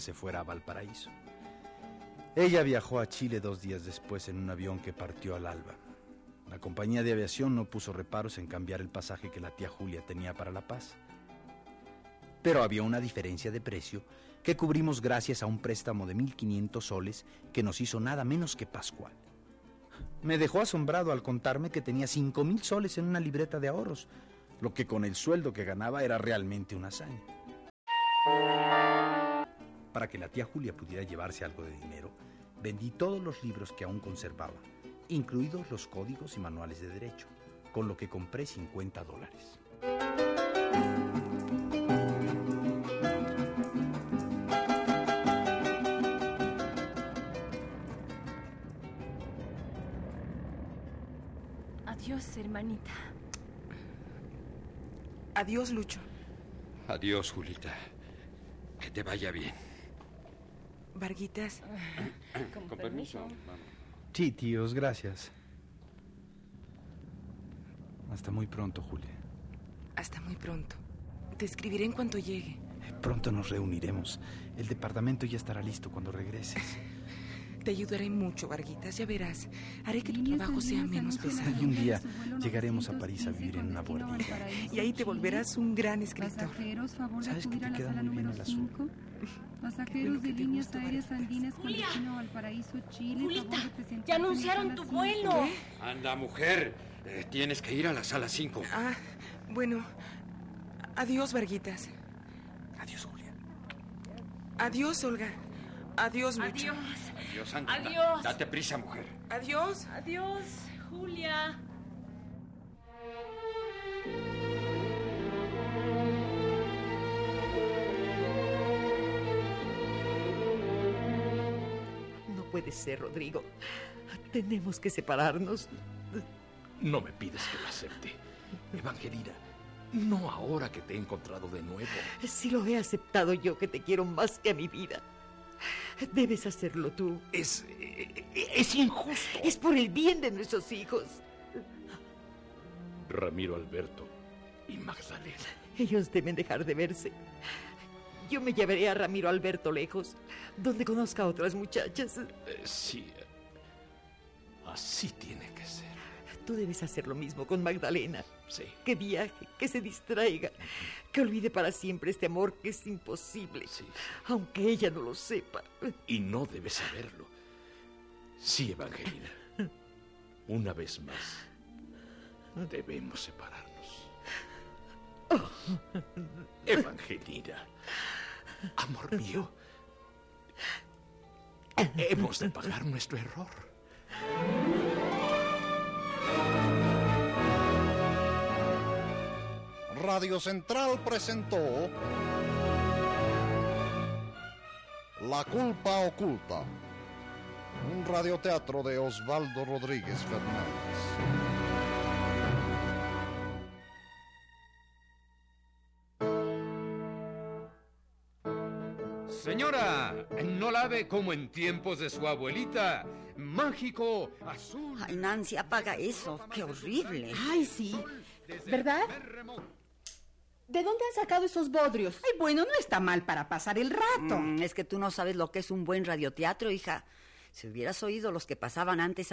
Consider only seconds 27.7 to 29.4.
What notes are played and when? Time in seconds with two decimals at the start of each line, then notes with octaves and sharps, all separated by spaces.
27.88 A#5
28.26 D3 D#3
28.70 D5 D#5 F5
29.11 D4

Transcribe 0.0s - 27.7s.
se fuera a Valparaíso. Ella viajó a Chile dos días después en un avión que partió al alba. La compañía de aviación no puso reparos en cambiar el pasaje que la tía Julia tenía para La Paz. Pero había una diferencia de precio que cubrimos gracias a un préstamo de 1.500 soles que nos hizo nada menos que Pascual. Me dejó asombrado al contarme que tenía 5.000 soles en una libreta de ahorros, lo que con el sueldo que ganaba era realmente una hazaña.